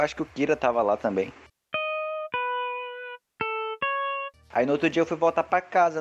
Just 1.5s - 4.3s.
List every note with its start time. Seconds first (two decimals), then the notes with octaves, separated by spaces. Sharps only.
1.74 D#5
2.34 B4
3.41 A4
3.82 C#5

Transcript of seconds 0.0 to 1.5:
acho que o Kira tava lá também.